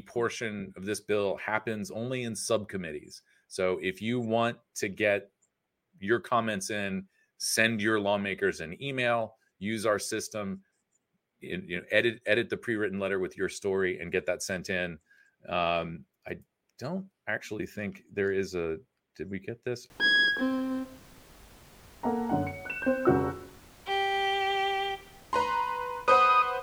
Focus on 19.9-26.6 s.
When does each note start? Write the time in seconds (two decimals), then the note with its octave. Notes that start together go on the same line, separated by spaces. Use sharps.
20.01 G#6
20.39 C4
22.03 A#3 A4 F#5 A#5
22.29 F#2 D3 F#5
22.47 C#7
22.65 F#6 E7
22.82 C4 G6
23.05 F1 C#3 F#4 E6
23.87 G4
25.33 B4 A#5 C6
26.08 B4 C5 F#5 D#6